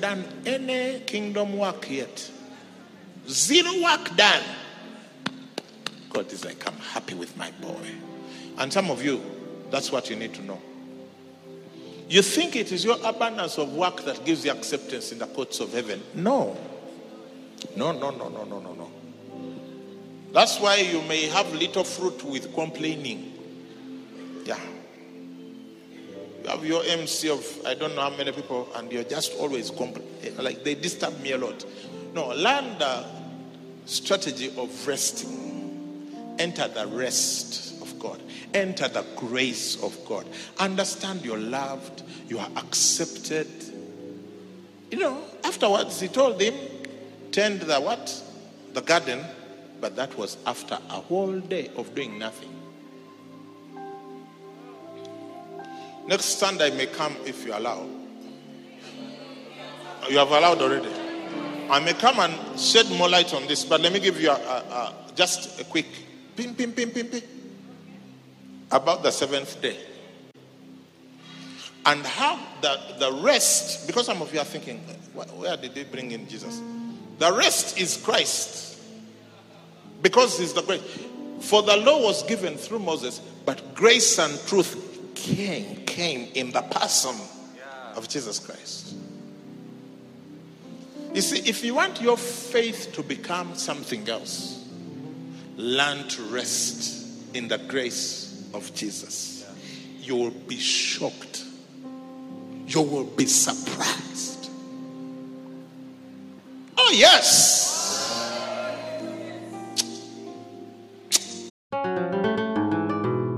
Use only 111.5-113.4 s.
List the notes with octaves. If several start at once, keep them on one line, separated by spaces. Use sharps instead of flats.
C#4
F#3
F3
G3
A3
A3
G#2
E3
D5
B2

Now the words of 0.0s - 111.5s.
done any kingdom work yet. Zero work done. God is like, I'm happy with my boy. And some of you, that's what you need to know. You think it is your abundance of work that gives you acceptance in the courts of heaven. No. No, no, no, no, no, no, no. That's why you may have little fruit with complaining. You have your MC of I don't know how many people, and you're just always complaining. Eh, like they disturb me a lot. No, learn the strategy of resting. Enter the rest of God. Enter the grace of God. Understand you're loved, you are accepted. You know, afterwards he told him, tend the what? The garden. But that was after a whole day of doing nothing. Next Sunday may come if you allow. You have allowed already. I may come and shed more light on this, but let me give you a, a, a, just a quick pim, pim, pim, pim, pim about the seventh day. And how the, the rest, because some of you are thinking, where did they bring in Jesus? The rest is Christ. Because he's the great. For the law was given through Moses, but grace and truth came, came in the person of Jesus Christ. You see, if you want your faith to become something else, learn to rest in the grace of Jesus. You will be shocked. You will be surprised. Oh, yes.